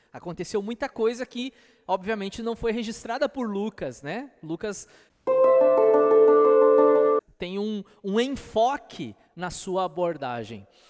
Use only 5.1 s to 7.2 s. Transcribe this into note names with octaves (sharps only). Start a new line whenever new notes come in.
C5
E5
D4
A4
D4
A4
D4
C5
D4
D4
D4